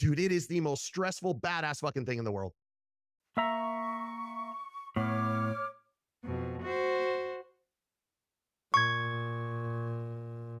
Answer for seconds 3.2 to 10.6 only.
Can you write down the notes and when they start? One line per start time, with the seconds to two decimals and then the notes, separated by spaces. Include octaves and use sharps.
3.37 A#3 E5 A#5 C#6
4.96 A2 B3 C#5 D6 F6
6.24 F2 B2
6.62 F#4 C5
8.74 A#2 C#6 G#6